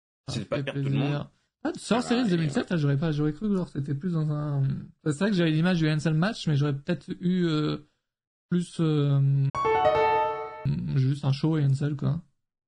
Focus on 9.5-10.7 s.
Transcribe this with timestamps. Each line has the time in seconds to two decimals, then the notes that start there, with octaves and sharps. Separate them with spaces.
9.55 C#6
9.65 A4
9.75 F#5
9.85 D#5
9.95 A4